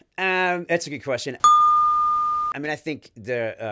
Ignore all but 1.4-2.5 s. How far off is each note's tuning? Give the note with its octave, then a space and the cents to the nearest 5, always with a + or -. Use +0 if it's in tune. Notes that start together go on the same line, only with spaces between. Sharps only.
D#6 -45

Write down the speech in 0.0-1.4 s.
Um, that's a good question.